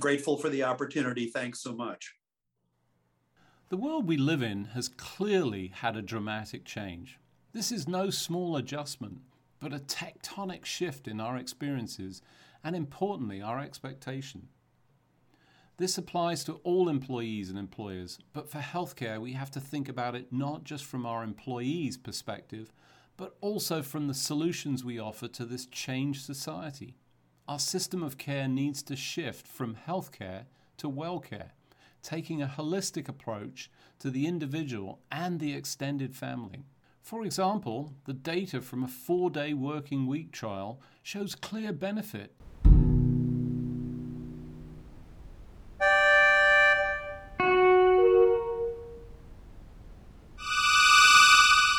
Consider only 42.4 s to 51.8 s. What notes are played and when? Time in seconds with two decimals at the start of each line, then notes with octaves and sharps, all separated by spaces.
42.65 B2 D#3
45.81 D5 G5
47.40 F#4
47.99 A#4
50.37 D6 D#6 F#6 E7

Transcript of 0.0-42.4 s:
grateful for the opportunity. Thanks so much. The world we live in has clearly had a dramatic change. This is no small adjustment, but a tectonic shift in our experiences and, importantly, our expectation. This applies to all employees and employers, but for healthcare, we have to think about it not just from our employees' perspective, but also from the solutions we offer to this changed society. Our system of care needs to shift from healthcare to well care, taking a holistic approach to the individual and the extended family. For example, the data from a four day working week trial shows clear benefit